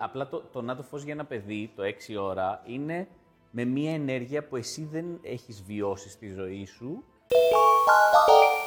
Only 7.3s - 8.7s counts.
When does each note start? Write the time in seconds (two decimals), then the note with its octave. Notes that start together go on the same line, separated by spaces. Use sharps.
7.32 B4 E5
7.52 A4 G#5 C#6
7.87 D#5 G#5 A5 C6 F6 F#6
8.13 D#5 F5 A5 D6 D#6
8.28 A4 D5 F#5 G5 A#5
8.42 D7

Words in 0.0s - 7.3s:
Απλά το, το να το φως για ένα παιδί το 6 ώρα είναι με μια ενέργεια που εσύ δεν έχεις βιώσει στη ζωή σου